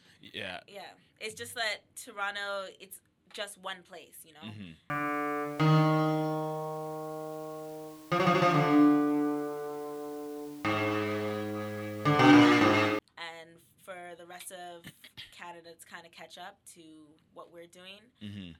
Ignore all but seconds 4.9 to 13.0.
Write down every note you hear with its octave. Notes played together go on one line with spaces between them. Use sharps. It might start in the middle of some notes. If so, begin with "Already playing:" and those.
Already playing: D3
D#3
F3
F#3
F3
F#3
F3
D3
G#2
D3
B2
A#2
G#2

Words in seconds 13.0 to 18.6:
and for the rest of Canada to kind of catch up to what we're doing, Mm-hmm.